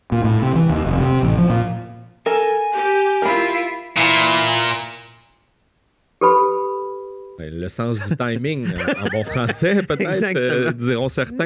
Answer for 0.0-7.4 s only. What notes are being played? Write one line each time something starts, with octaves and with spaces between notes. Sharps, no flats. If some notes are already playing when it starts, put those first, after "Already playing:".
A#2
A2
C3
E3
D#2
F1
C3
A1
F3
A#2
A4 A#4 G#5
G4
E4 F4 A#4 B5
A#2 E3
G4 A4 B4 B5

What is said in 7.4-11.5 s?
Ouais, le sens du timing, en bon français, peut-être, euh, diront certains.